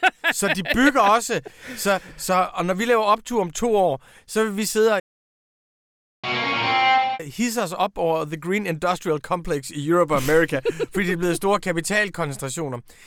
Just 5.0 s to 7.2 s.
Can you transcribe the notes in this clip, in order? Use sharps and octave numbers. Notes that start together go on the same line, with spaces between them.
B2
A#3
C#4
A#2
C4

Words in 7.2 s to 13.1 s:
hisse os op over The Green Industrial Complex i Europe og America, fordi det er blevet store kapitalkoncentrationer.